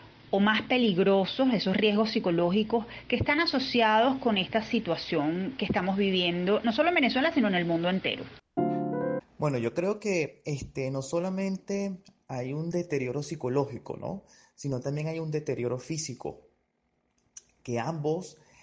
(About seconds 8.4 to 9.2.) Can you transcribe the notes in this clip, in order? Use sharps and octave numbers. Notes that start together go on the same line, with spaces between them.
D3 F#3 A3 C4 F4 F5
B4
C4 C5